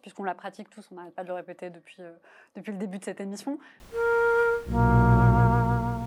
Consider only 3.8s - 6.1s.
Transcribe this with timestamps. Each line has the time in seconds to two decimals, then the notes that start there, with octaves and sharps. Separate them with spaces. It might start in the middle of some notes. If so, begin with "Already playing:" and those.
3.92 A#4
4.69 B1 A#2 A#3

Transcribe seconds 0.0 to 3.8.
puisqu'on la pratique tous, on n'arrête pas de le répéter depuis, euh, depuis le début de cette émission,